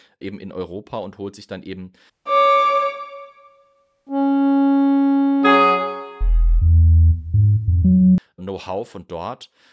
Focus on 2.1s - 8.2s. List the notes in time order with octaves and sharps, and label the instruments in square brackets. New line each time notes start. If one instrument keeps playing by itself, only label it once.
[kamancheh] C#5 D6
[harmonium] C#4
[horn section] F#3 G#4
[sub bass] E1
E2
G#2
F2
F#3